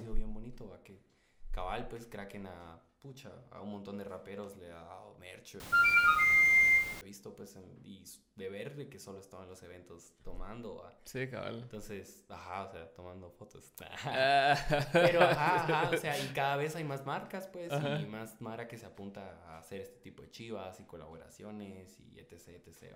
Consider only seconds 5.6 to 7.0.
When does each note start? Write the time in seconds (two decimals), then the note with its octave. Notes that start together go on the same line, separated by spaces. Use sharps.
5.72 F6
5.84 D7
5.95 F6
6.07 D#6
6.18 C7